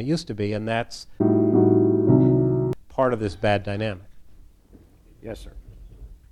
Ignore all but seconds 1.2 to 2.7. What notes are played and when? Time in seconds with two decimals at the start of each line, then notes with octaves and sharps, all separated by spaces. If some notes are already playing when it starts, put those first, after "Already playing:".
Already playing: A2 G3 D#4 F#4
1.53 A2 G3 D#4 F#4
2.07 C2 C3 D#3 F#3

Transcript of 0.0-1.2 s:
it used to be, and that's